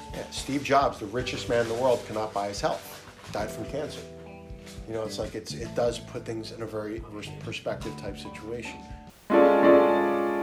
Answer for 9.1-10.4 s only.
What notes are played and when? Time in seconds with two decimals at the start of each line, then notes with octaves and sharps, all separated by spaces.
9.30 G#3 C#4 F4 A4 D5
9.63 G#3 C#4 F4 A4 D5